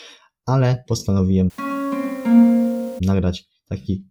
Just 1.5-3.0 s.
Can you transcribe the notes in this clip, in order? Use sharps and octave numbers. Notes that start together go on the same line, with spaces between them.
C#4
C4
A#3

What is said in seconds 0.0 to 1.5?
ale postanowiłem